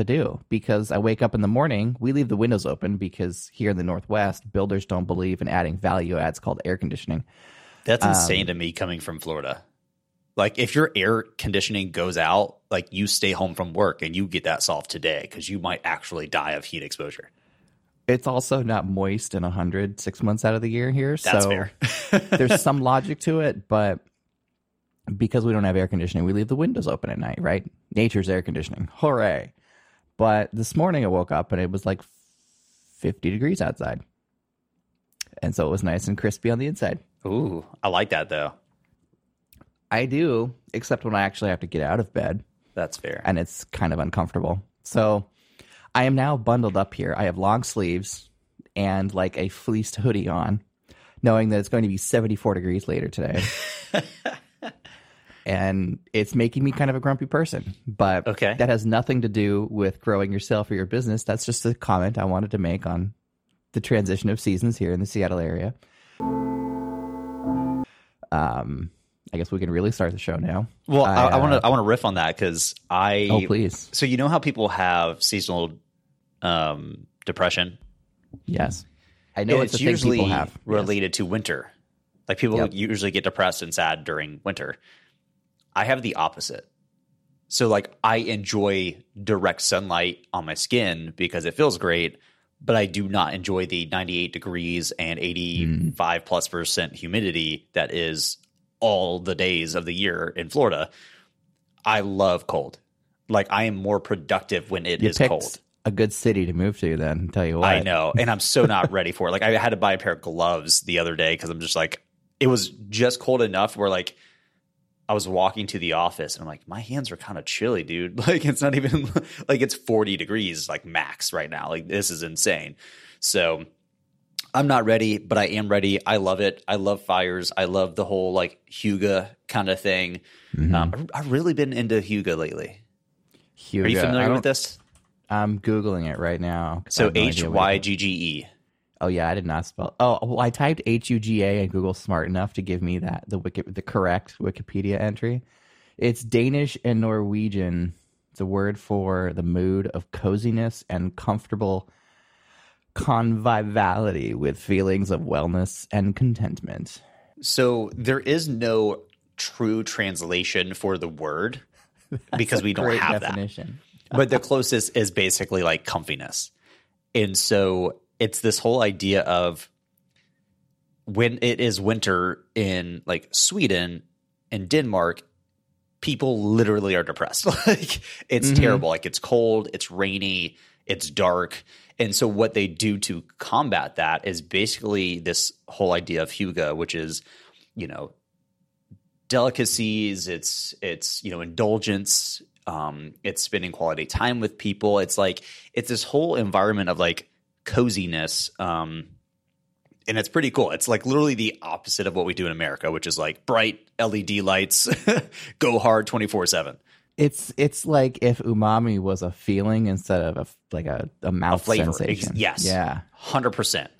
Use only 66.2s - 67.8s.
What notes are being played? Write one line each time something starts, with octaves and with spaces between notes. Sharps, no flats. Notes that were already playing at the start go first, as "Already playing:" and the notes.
Already playing: C2 C3 F3 A3
C2 C3 F3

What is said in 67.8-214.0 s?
Um, I guess we can really start the show now. Well, I, uh, want to I want to riff on that because I Oh, please. So you know how people have seasonal um, depression? Yes. I know it's, it's usually people have. Yes. related to winter. Like people Yep. usually get depressed and sad during winter. I have the opposite. So like I enjoy direct sunlight on my skin because it feels great, but I do not enjoy the 98 degrees and 85 plus percent humidity that is all the days of the year in Florida. I love cold. Like I am more productive when it You is cold. a good city to move to. Then tell you what, I know, and I'm so not ready for it. Like I had to buy a pair of gloves the other day because I'm just like, it was just cold enough where like I was walking to the office and I'm like, my hands are kind of chilly, dude. Like it's not even like it's 40 degrees like max right now. Like this is insane. So I'm not ready, but I am ready. I love it. I love fires. I love the whole like hygge kind of thing. Um, I've really been into hygge lately. hygge, Are you familiar with this? I'm googling it right now. So H Y G G E. Oh yeah, I did not spell. Oh, well, I typed H U G A and Google smart enough to give me that the wiki, the correct Wikipedia entry. It's Danish and Norwegian. It's a word for the mood of coziness and comfortable conviviality with feelings of wellness and contentment. So there is no true translation for the word because we don't have definition. that. But the closest is basically like comfiness. And so it's this whole idea of when it is winter in like Sweden and Denmark, people literally are depressed. like it's terrible. Like it's cold, it's rainy, it's dark. And so what they do to combat that is basically this whole idea of hygge, which is, you know, delicacies, it's it's, you know, indulgence, um, it's spending quality time with people. It's like it's this whole environment of like coziness. Um, and it's pretty cool. It's like literally the opposite of what we do in America, which is like bright LED lights, go hard 24 7. It's it's like if umami was a feeling instead of a like a, a mouth Flavor. sensation. Ex- yes. Yeah. 100%.